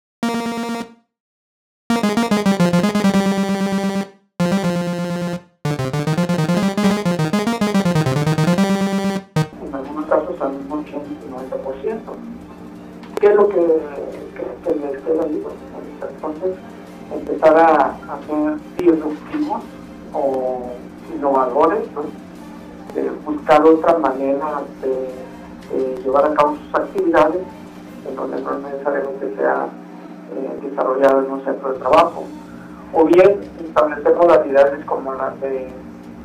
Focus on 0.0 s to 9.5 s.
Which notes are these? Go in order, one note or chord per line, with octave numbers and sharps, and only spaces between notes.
A#3
A#3
G#3
A#3
G#3
G3
F3
F3
G#3
G#3
G3
G3
F3
G3
F3
D3
C3
D3
D#3
F3
F3
D#3
F3
G#3
G3
G#3
G3
G#3
F3
D#3
G#3
A#3
G#3
G3
F3
D#3
C3
D3
D#3
D#3
F3
G3
D#3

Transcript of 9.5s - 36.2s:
algunos casos hasta un 80 y 90%. ¿Qué es lo que, que, que les queda ahí? Entonces, empezar a, hacer disruptivos o innovadores, ¿no? buscar otra manera de, llevar a cabo sus actividades, en donde no necesariamente sea eh, desarrollado en un centro de trabajo. o bien establecer modalidades como las de